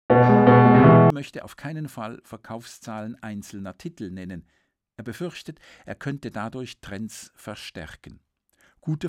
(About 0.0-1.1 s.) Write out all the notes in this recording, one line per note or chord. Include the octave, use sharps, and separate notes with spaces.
B2 B3
G#3
B2 B3
G#3
C3
B2 E3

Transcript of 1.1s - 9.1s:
möchte auf keinen Fall Verkaufszahlen einzelner Titel nennen. Er befürchtet, er könnte dadurch Trends verstärken. Gute